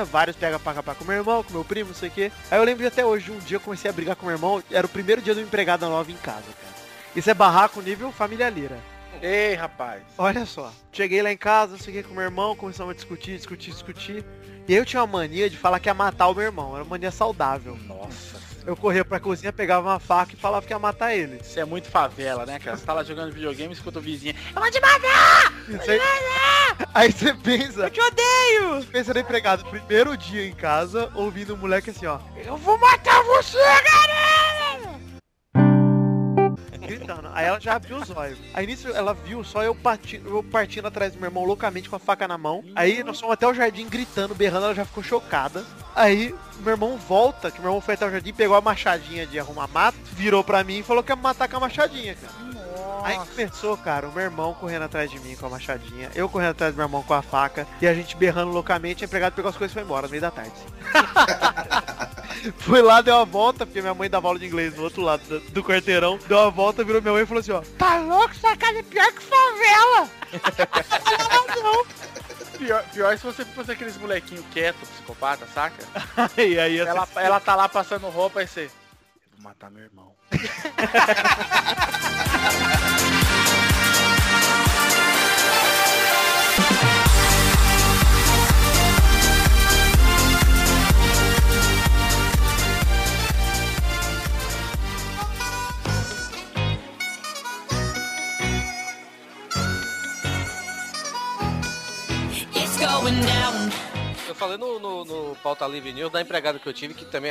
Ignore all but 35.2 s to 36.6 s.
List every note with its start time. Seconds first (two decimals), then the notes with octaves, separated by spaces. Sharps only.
35.55 C3 G3 D4
36.37 G4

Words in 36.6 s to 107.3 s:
Gritando. Aí ela já abriu os olhos. Aí nisso ela viu só eu partindo, eu partindo atrás do meu irmão loucamente com a faca na mão. Aí nós fomos até o jardim gritando, berrando, ela já ficou chocada. Aí meu irmão volta, que meu irmão foi até o jardim, pegou a machadinha de arrumar mato, virou pra mim e falou que ia me matar com a machadinha, cara. Aí começou, cara, o meu irmão correndo atrás de mim com a machadinha, eu correndo atrás do meu irmão com a faca, e a gente berrando loucamente, o empregado pegou as coisas e foi embora, no meio da tarde. Fui lá, deu uma volta, porque minha mãe dava aula de inglês do outro lado do, do quarteirão, deu uma volta, virou minha mãe e falou assim, ó, tá louco, sua casa é pior que favela! Pior, pior se você fosse aqueles molequinho quieto, psicopata, saca? e aí Ela, ela tá lá passando roupa e você. Eu vou matar meu irmão. Eu falei no, no, no Pauta Livre News da empregada que eu tive, que também